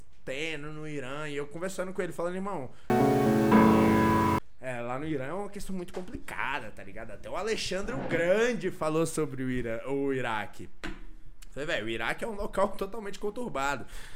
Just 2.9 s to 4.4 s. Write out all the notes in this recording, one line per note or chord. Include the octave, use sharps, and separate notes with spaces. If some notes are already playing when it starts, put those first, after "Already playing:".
Already playing: B2 A3 F#4
C#3
A2
A1 F#2 A2 A3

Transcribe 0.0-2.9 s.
tendo no Irã. E eu conversando com ele, falando, irmão,